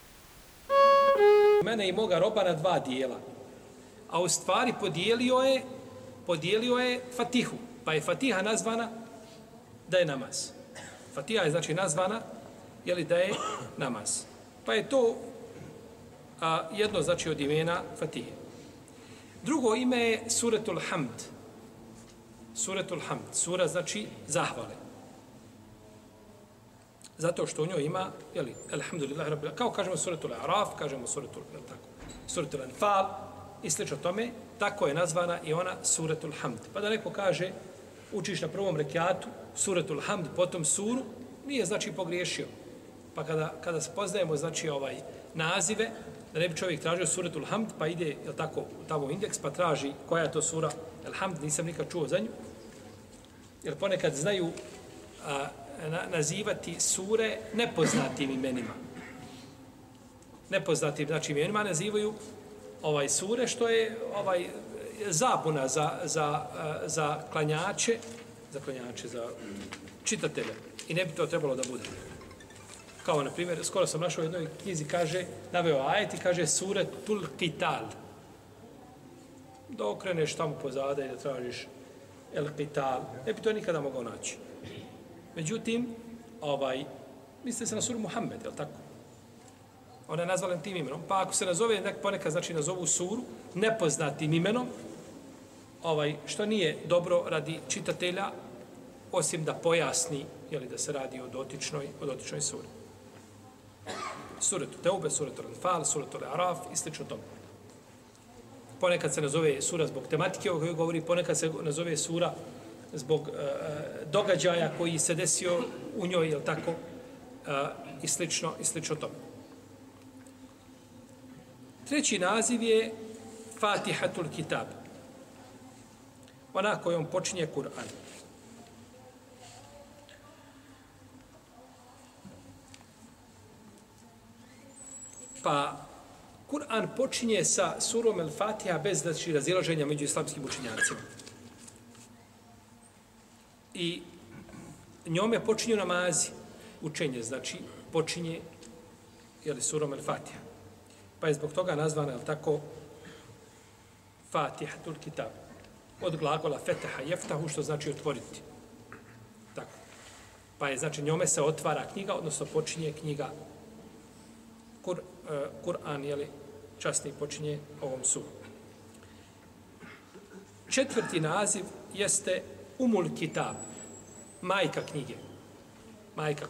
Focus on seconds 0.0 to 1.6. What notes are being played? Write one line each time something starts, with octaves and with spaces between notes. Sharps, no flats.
C#5
G#4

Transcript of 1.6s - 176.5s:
mene i moga roba na dva dijela. A u stvari podijelio je, podijelio je Fatihu. Pa je Fatiha nazvana da je namaz. Fatiha je znači nazvana, je li da je namaz. Pa je to a, jedno znači od imena Fatihe. Drugo ime je Suretul Hamd. Suretul Hamd. Sura znači zahvale. Zato što u njoj ima, je li, alhamdulillah, rabbil, kao kažemo Suretul Araf, kažemo Suretul, je tako, Suretul Anfal, i slično tome, tako je nazvana i ona Suretul Hamd. Pa da neko kaže, učiš na prvom rekiatu Suretul Hamd, potom suru, nije znači pogriješio. Pa kada, kada spoznajemo znači ovaj nazive, da ne bi čovjek tražio suratul Hamd, pa ide, je tako, u tamo indeks, pa traži koja je to sura El Hamd, nisam nikad čuo za nju. Jer ponekad znaju a, na, nazivati sure nepoznatim imenima. Nepoznatim znači imenima nazivaju ovaj sure što je ovaj zabuna za, za, za klanjače, za klanjače, za čitatelje. I ne bi to trebalo da bude. Kao, na primjer, skoro sam našao u jednoj knjizi, kaže, naveo ajet i kaže sure tul qital. Da okreneš tamo pozada i da tražiš el qital. Ne bi to nikada mogao naći. Međutim, ovaj, misli se na suru Muhammed, je li tako? Ona je nazvala tim imenom. Pa ako se nazove, nek ponekad znači nazovu suru, nepoznatim imenom, ovaj, što nije dobro radi čitatelja, osim da pojasni, je li da se radi o dotičnoj, o dotičnoj suri. Suretu Teube, suretu Anfal, suretu Araf i slično tome. Ponekad se nazove sura zbog tematike o kojoj govori, ponekad se nazove sura zbog e, e događaja koji se desio u njoj, je tako, e, i slično, i slično tome. Treći naziv je Fatihatul Kitab. Ona kojom počinje Kur'an. Pa Kur'an počinje sa surom El Fatiha bez da razilaženja među islamskim učinjacima. I njome počinju namazi, učenje, znači počinje jeli, surom El Fatiha. Pa je zbog toga nazvana, je tako, Fatiha, tul kitab. Od glagola fetaha jeftahu, što znači otvoriti. Tako. Pa je, znači, njome se otvara knjiga, odnosno počinje knjiga E, Kur'an, jeli, časni počinje ovom su. Četvrti naziv jeste Umul Kitab, majka knjige, majka